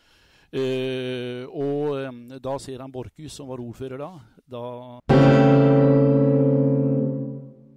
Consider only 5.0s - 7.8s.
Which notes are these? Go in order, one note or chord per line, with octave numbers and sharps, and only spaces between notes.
C#3 E3 A3 C4 G4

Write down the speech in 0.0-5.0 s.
Uh, og um, da ser han Borchhus, som var ordfører da, da,